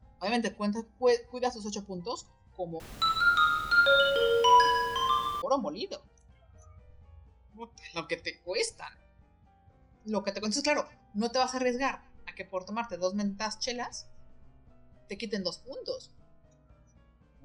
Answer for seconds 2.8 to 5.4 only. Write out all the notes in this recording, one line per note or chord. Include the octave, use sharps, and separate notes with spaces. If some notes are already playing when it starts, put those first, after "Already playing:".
E6
F6
D#6
F6
C#5
F#7
A#4
B5
G#6
C6
D6